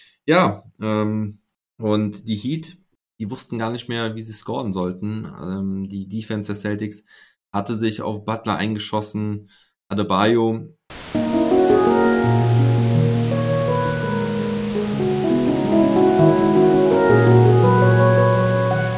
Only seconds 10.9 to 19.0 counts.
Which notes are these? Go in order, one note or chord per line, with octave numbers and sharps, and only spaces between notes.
A#3 D#4
C#4 E4
C#4 F#4
C#4 G#4
A#3 A#4
A#3
A#2
A#2
C#4
A#3
D#3
A#3
A#3 C#5
D#3
D#3 B4
D#3
G#3 A#4
G#3
G#3
G#3
G#3 G#4
C#3
F#4
C#3
E4
B3
C#4 D#4
G#3
E4
C#4
F#4
C#4
D#3 E4
G#3
C#4 F#4
C#4
C#4 A#4
A#2 G#4
A#2 F#4
A#2 G#4
F#3 B4
A#2 C#5
A#2 C#5
A#2 B4
F#3 C#5
C#4
D#3 F#5